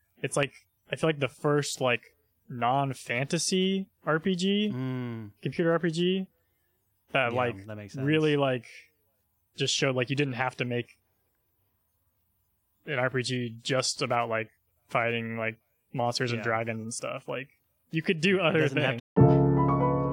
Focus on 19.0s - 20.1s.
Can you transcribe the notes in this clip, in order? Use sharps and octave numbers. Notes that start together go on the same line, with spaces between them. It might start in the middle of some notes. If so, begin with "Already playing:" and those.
C#2 C#3 F3 A4 A5
B5
C#6
B4 B5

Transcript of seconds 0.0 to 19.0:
it's like I feel like the first like non-fantasy RPG, Mm, computer RPG that yeah, like that makes sense. really like just showed like you didn't have to make an RPG just about like fighting like monsters and dragons and stuff. Like you could do it other doesn't things.